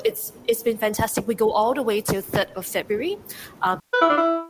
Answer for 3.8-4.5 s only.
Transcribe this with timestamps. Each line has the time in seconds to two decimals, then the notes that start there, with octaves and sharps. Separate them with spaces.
3.94 B4
4.02 E4
4.09 D4
4.17 E4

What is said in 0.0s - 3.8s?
it's it's been fantastic. We go all the way to third of February. Um,